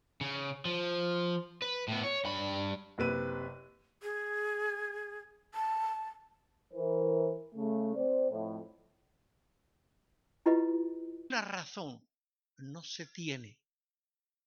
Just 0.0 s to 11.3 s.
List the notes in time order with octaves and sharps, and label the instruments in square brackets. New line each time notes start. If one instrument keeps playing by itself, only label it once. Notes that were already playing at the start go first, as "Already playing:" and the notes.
[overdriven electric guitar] C#3
F3
B4
A2 B3
C#5
G2 B5
[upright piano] F#1 C3 B4 D#7
[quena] G#4
[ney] A5
[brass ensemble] E3 A#4 C5
C#3 A3
C4 C5 D5
F2 A2
[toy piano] E4 F4 G4 B4 D#5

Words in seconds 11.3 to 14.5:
la razón no se tiene.